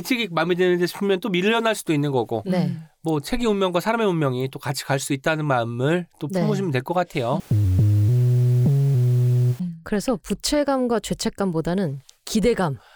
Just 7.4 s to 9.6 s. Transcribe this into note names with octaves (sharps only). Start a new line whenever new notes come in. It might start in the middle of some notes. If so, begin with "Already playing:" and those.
G#2
F#2
G#2
B2
C#3
B2